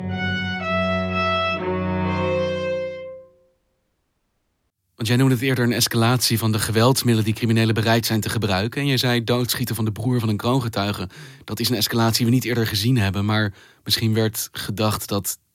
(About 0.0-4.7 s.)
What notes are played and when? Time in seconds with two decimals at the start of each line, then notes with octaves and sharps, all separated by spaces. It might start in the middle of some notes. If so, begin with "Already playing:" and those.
Already playing: G1 F#2 F#3
0.13 F#5
0.62 F#2 F#3 E5
1.11 E5
1.59 F#2 D#3 F#3
2.07 C5